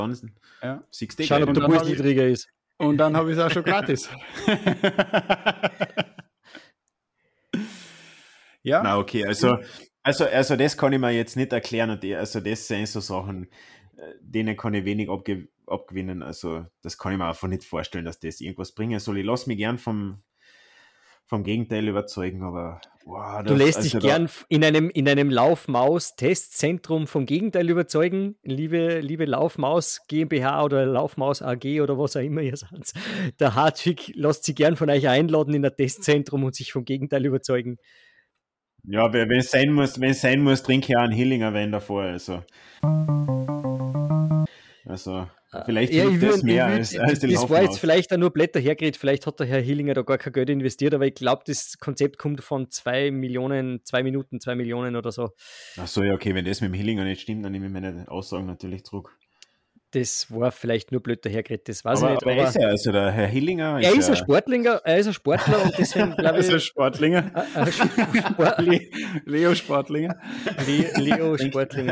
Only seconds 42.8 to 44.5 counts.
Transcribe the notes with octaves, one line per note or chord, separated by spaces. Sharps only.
D3
D#3
D3
C3
D3
C3
C3
D3
D#3
D#3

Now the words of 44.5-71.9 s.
also vielleicht ja, ich das mehr will, als, als Das war jetzt vielleicht auch nur Blätter hergeredet, vielleicht hat der Herr Hillinger da gar kein Geld investiert, aber ich glaube, das Konzept kommt von zwei Millionen, zwei Minuten, zwei Millionen oder so. Ach so, ja, okay, wenn das mit dem Hillinger nicht stimmt, dann nehme ich meine Aussagen natürlich zurück das war vielleicht nur blöd dahergeredet, das weiß aber, ich nicht. Aber, aber ist er, also der Herr Hillinger. Ist er ist ein Sportlinger, er ist ein Sportler und deswegen glaube ich. ist ein Sportlinger. Sport Leo Sportlinger. Le Leo Sportlinger.